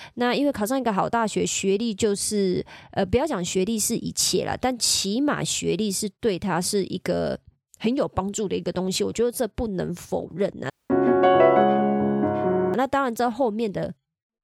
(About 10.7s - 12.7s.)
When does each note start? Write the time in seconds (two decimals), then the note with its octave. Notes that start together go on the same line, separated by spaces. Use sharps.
10.90 C#2 C#4 F#4
11.07 C#4 F#4
11.13 C#2
11.23 C#5 F#5
11.34 C#2
11.40 B4 E5
11.56 G#3 C#5 F#5
11.78 G#3
12.00 C#2
12.23 G#2
12.44 F#3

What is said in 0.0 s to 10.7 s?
那因为考上一个好大学，学历就是呃，不要讲学历是一切了，但起码学历是对他是一个。很有帮助的一个东西，我觉得这不能否认啊。